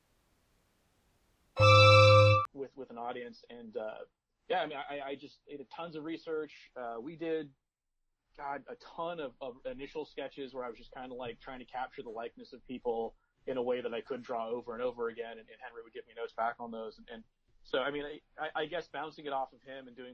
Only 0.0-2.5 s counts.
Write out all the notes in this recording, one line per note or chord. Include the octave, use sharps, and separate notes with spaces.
G#2 C5 D6 E6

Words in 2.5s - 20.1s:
with with an audience. And uh, yeah, I mean, I, I just I did tons of research. Uh, we did God, a ton of, of initial sketches where I was just kind of like trying to capture the likeness of people in a way that I could draw over and over again, and, and Henry would give me notes back on those. And, and so, I mean, I, I guess bouncing it off of him and doing